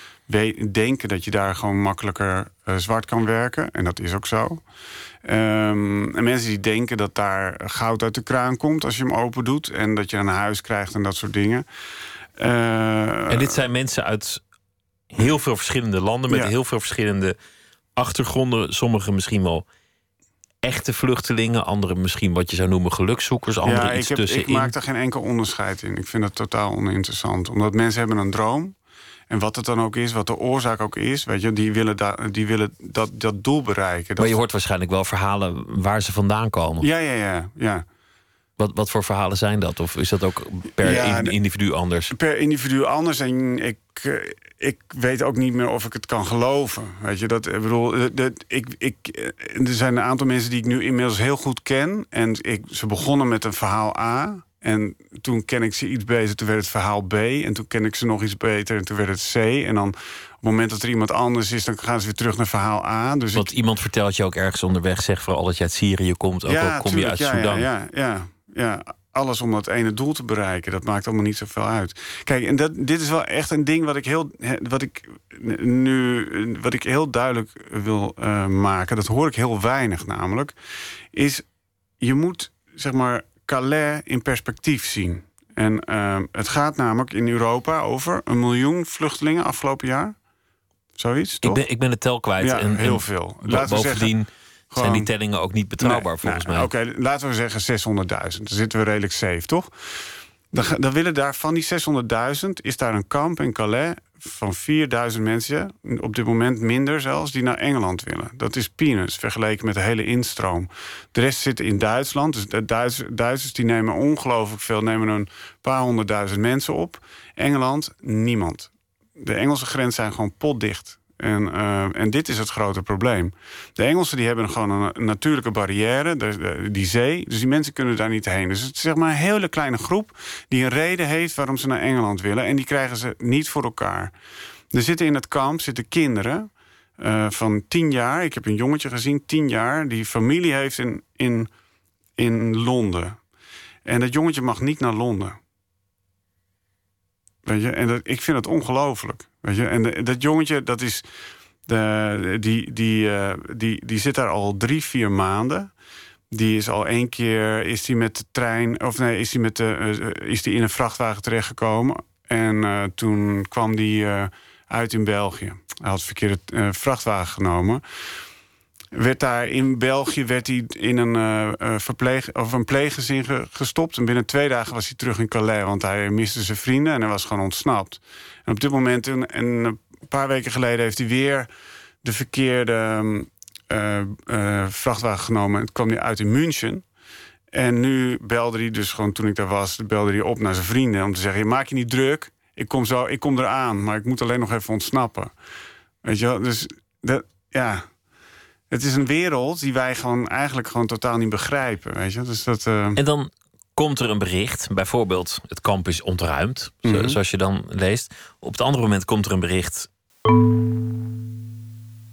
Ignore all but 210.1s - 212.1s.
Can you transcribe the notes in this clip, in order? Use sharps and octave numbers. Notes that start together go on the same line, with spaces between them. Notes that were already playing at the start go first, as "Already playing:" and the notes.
A2 B3